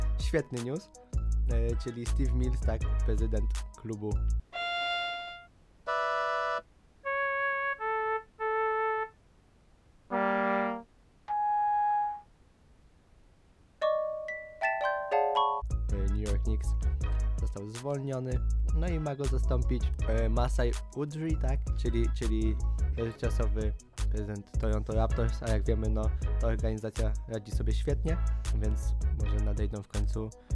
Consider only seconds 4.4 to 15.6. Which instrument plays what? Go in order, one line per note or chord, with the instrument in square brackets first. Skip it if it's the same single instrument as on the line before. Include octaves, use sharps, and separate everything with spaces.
[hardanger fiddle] F5
[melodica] B4 D5 E5
[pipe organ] C#5
A4
A4
[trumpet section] G3 A#3
[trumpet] G#5
[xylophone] D5 D#5 C#6 D6
B6
E5 G5 A5 A6 B6 E7
D5 G5 C6 G6
G#4 C#5 D5 F5 F#5 A5
A5 B5 C#6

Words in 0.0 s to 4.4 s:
świetny news, y, czyli Steve Mills, tak, prezydent klubu